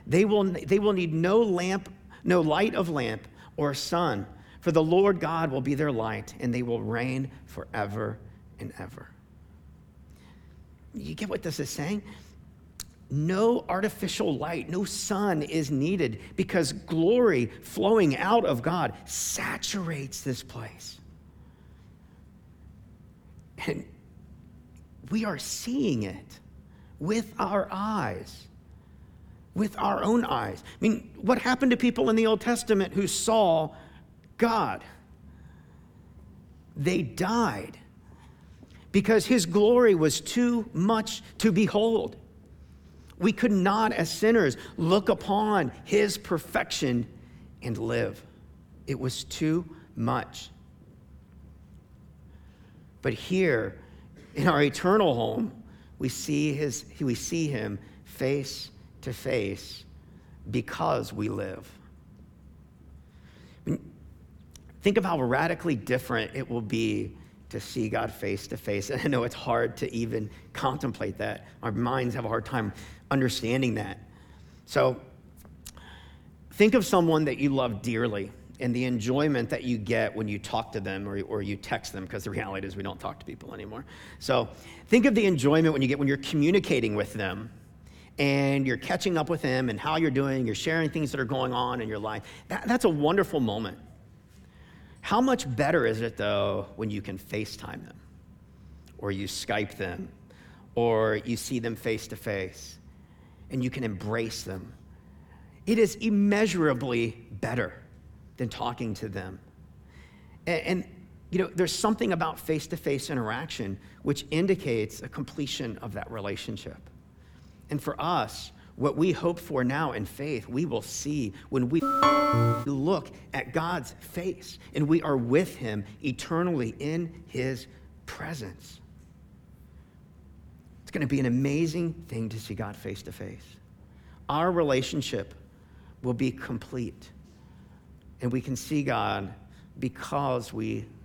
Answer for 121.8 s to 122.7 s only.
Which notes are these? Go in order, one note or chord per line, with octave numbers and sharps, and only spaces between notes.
C#4 E6
D4 C#6
A#2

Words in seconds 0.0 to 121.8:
They will, they will need no lamp, no light of lamp or sun, for the Lord God will be their light, and they will reign forever and ever. You get what this is saying? No artificial light, no sun is needed because glory flowing out of God saturates this place. And we are seeing it with our eyes. With our own eyes. I mean, what happened to people in the Old Testament who saw God? They died because his glory was too much to behold. We could not, as sinners, look upon his perfection and live. It was too much. But here, in our eternal home, we see, his, we see him face to face because we live. think of how radically different it will be to see God face to face. And I know it's hard to even contemplate that. Our minds have a hard time understanding that. So think of someone that you love dearly and the enjoyment that you get when you talk to them or, or you text them, because the reality is we don't talk to people anymore. So think of the enjoyment when you get when you're communicating with them and you're catching up with them and how you're doing, you're sharing things that are going on in your life. That, that's a wonderful moment. How much better is it, though, when you can FaceTime them or you Skype them or you see them face to face and you can embrace them? It is immeasurably better than talking to them. And, and you know, there's something about face to face interaction which indicates a completion of that relationship. And for us, what we hope for now in faith, we will see when we